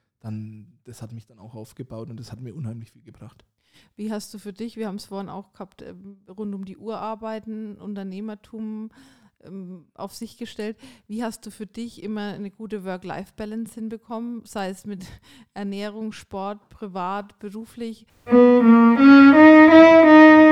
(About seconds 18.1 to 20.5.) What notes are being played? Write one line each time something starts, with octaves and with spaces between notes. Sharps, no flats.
B3
A#3
C#4
D#4
E4
D#4